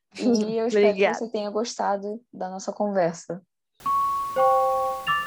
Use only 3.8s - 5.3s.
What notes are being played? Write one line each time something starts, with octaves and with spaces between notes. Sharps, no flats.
C#6
C5 G5 C#6
D6 E6 A6 F7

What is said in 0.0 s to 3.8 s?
E eu espero que você tenha gostado da nossa conversa.